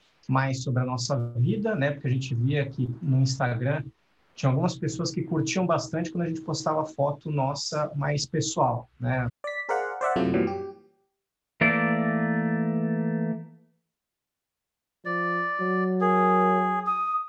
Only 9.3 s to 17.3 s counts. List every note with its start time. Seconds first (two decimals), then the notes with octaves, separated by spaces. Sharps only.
9.44 D5 B6
9.69 G#4 A#4 C5 D5 F5 F#5
10.01 C5 D5 E5 F#5
10.16 F#2 C3 F#3 A3 E4 F4
10.34 F#2 A#2 E3 F#3 G3
10.47 G4
11.61 E3 A3 A#3 D5
15.05 F3 D5
15.61 F#3
16.01 G#4 A#4
16.86 D#6